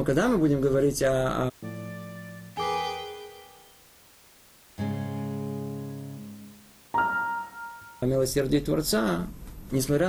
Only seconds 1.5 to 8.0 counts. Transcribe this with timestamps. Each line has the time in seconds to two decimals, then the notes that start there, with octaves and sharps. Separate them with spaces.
1.62 A2 F3 D5
2.57 E2 G#4 A#4 B4 G5 G#5 D6
4.78 G#2 C#3 G#3 C#4
6.94 A#5 F6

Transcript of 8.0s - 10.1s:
о милосердии Творца, несмотря